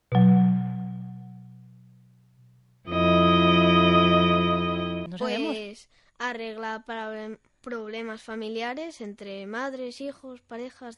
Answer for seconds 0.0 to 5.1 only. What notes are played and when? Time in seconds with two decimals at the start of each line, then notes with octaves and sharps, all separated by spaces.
0.12 B2 F#3
2.89 F2 E4 D#5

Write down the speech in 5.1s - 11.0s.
no sabemos. Pues arregla para problemas familiares entre madres, hijos, parejas,